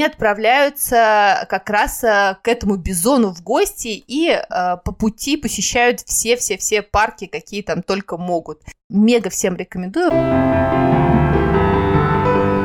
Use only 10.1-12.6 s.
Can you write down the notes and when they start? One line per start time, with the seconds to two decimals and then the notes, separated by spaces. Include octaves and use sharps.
10.11 C3 E4
10.31 F2
10.53 F2
10.72 C3 F4
10.92 D2
11.13 D2
11.33 E3 G4
11.54 G2
11.74 G2
11.94 D3 A4
12.14 G2
12.25 B4
12.35 G2